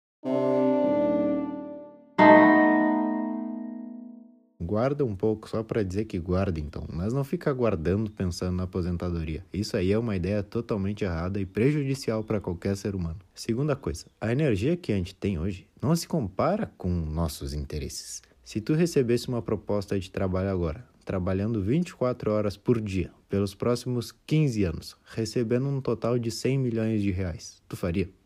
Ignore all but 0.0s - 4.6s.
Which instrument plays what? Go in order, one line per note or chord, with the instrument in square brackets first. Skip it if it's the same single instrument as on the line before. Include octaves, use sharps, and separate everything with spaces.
[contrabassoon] C3 [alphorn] D4
[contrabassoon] D#1
[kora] A3 B3 D#4 C5